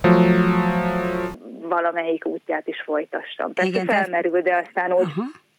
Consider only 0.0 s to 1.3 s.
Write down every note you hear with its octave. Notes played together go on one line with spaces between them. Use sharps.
F3 F#3 A3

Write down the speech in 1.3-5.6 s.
valamelyik útját is folytassam. Persze Igen, felmerül, de aztán úgy uh-huh.